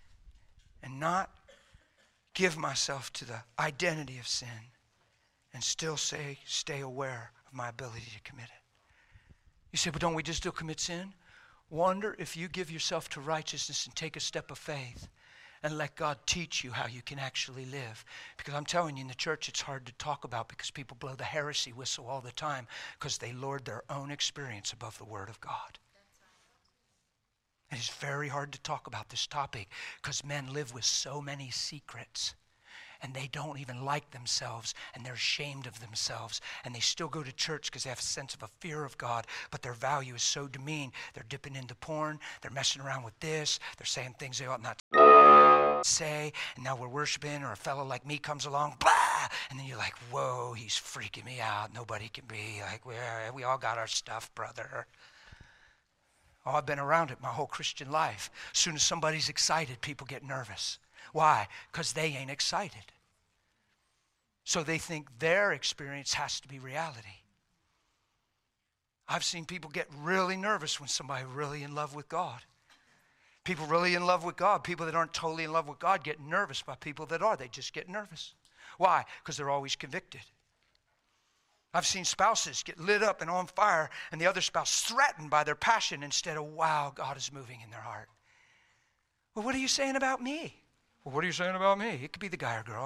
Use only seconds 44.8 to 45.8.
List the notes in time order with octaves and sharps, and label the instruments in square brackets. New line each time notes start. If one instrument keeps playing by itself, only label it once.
[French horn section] D2 [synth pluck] E5 A#6 [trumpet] D#6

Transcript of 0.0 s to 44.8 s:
and not give myself to the identity of sin and still say, stay aware of my ability to commit it? You say, but don't we just still commit sin? Wonder if you give yourself to righteousness and take a step of faith and let God teach you how you can actually live. Because I'm telling you, in the church, it's hard to talk about because people blow the heresy whistle all the time because they lord their own experience above the Word of God. It is very hard to talk about this topic because men live with so many secrets and they don't even like themselves and they're ashamed of themselves and they still go to church because they have a sense of a fear of God, but their value is so demeaned. They're dipping into porn, they're messing around with this, they're saying things they ought not